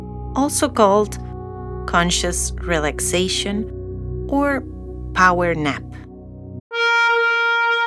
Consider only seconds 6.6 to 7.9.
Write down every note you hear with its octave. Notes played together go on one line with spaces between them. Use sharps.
A#4
A#4